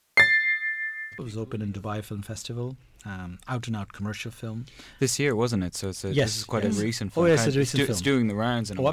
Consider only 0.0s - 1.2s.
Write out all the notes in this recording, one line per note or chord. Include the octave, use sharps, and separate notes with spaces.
A6 C7